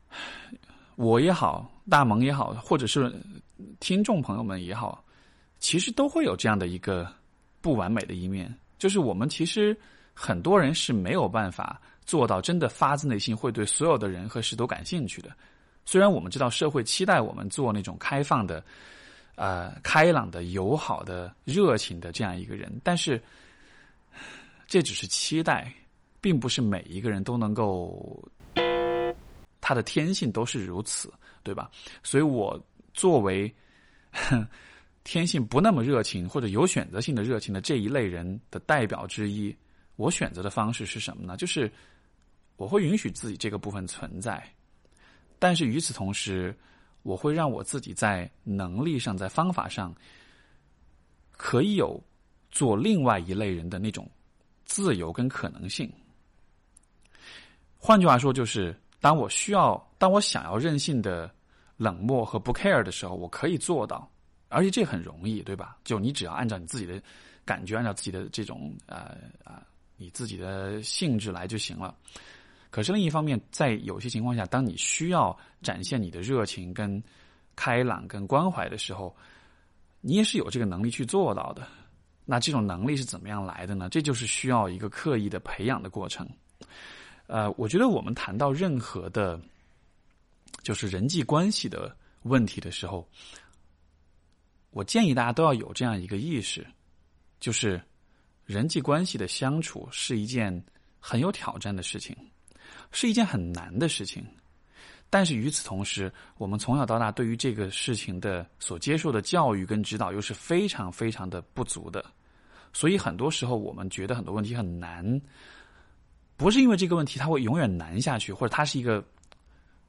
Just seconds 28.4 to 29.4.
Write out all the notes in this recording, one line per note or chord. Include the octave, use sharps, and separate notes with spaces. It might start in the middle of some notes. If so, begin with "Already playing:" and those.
F4 B4